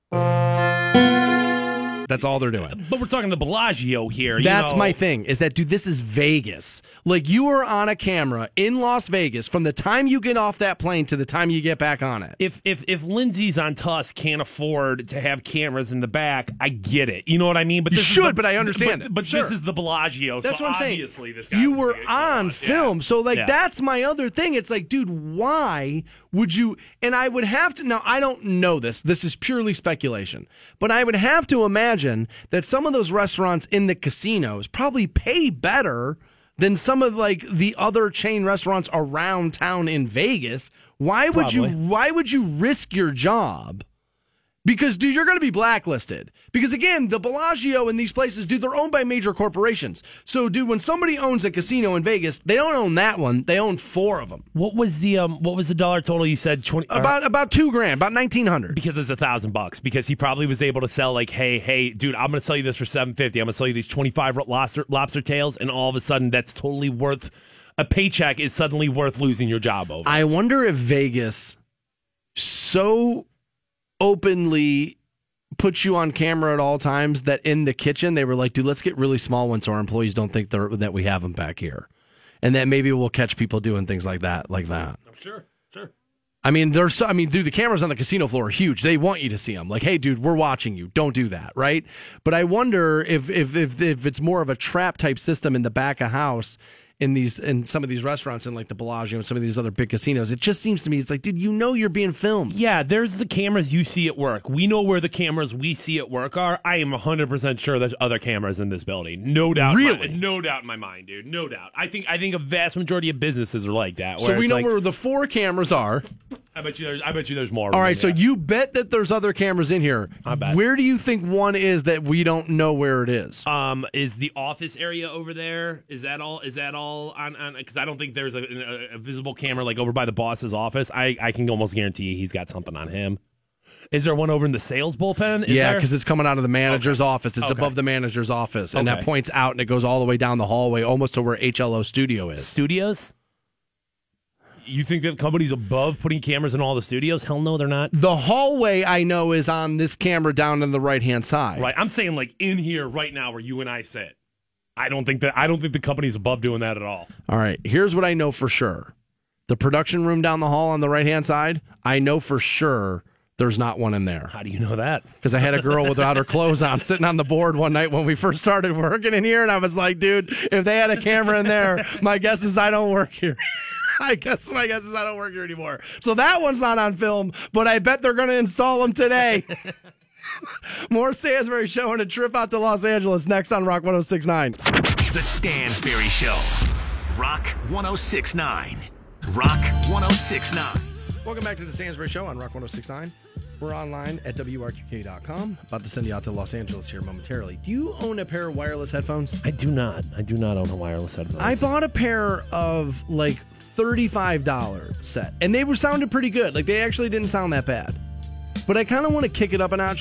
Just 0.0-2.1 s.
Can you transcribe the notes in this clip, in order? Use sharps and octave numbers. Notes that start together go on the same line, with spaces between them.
B2 F3
F4
B3
G#4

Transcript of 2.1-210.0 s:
That's all they're doing. But we're talking the Bellagio here. you That's know. my thing. Is that dude? This is Vegas. Like you are on a camera in Las Vegas from the time you get off that plane to the time you get back on it. if if if Lindsay's on Tusk can't afford to have cameras in the back, I get it. You know what I mean? But You should, the- but I understand but, it. But Sure. this is the Bellagio. That's so what I'm saying. obviously This You were on film, Yeah. so like Yeah. That's my other thing. It's like, dude, why would you? And I would have to. Now, I don't know this. This is purely speculation. But I would have to imagine that some of those restaurants in the casinos probably pay better than some of like the other chain restaurants around town in Vegas. Why would you? Why would you risk your job? Because, dude, you're going to be blacklisted. Because again, the Bellagio and these places, dude, they're owned by major corporations. So, dude, when somebody owns a casino in Vegas, they don't own that one. They own four of them. What was the um? What was the dollar total you said? Twenty or- About about two grand, about nineteen hundred. because it's a thousand bucks. Because he probably was able to sell like, hey, hey, dude, I'm going to sell you this for seven fifty. I'm going to sell you these twenty five lobster lobster tails, and all of a sudden, that's totally worth a paycheck. Is suddenly worth losing your job over. I wonder if Vegas so openly put you on camera at all times that in the kitchen they were like, dude, let's get really small ones so our employees don't think they're, that we have them back here, and that maybe we'll catch people doing things like that, like that. I'm sure, sure. I mean, there's, I mean, dude, the cameras on the casino floor are huge. They want you to see them. Like, hey, dude, we're watching you. Don't do that, right? But I wonder if if if, if it's more of a trap type system in the back of house in these in some of these restaurants in like the Bellagio and some of these other big casinos. It just seems to me it's like, dude, you know, you're being filmed. Yeah, there's the cameras you see at work. We know where the cameras we see at work are. I am 100% sure there's other cameras in this building. No doubt. Really? no doubt in my mind, dude. No doubt. I think I think a vast majority of businesses are like that. So we know like- where the four cameras are. I bet you there's I bet you there's more. All right, so you bet that there's other cameras in here. I bet. Where do you think one is that we don't know where it is? Um, is the office area over there? Is that all? Is that all on? Because I don't think there's a, a, a visible camera like over by the boss's office. I I can almost guarantee he's got something on him. Is there one over in the sales bullpen? Is yeah, because it's coming out of the manager's office. It's Okay. above the manager's office, and that points out and it goes all the way down the hallway, almost to where HLO Studio is. studios. You think that company's above putting cameras in all the studios? Hell no, they're not. The hallway I know is on this camera down on the right hand side. Right, I'm saying like in here right now where you and I sit. I don't think that I don't think the company's above doing that at all. All right. Here's what I know for sure. The production room down the hall on the right hand side, I know for sure there's not one in there. How do you know that? Because I had a girl without her clothes on sitting on the board one night when we first started working in here, and I was like, dude, if they had a camera in there, my guess is I don't work here. I guess my guess is I don't work here anymore. So that one's not on film, but I bet they're going to install them today. More Stansberry Show and a trip out to Los Angeles next on Rock 1069. The Stansberry Show. Rock 1069. Rock 1069. Welcome back to the Stansberry Show on Rock 1069. We're online at WRQK.com. About to send you out to Los Angeles here momentarily. Do you own a pair of wireless headphones? I do not. I do not own a wireless headphones. I bought a pair of like $35 set, and they were sounded pretty good. Like they actually didn't sound that bad. But I kind of want to kick it up a notch.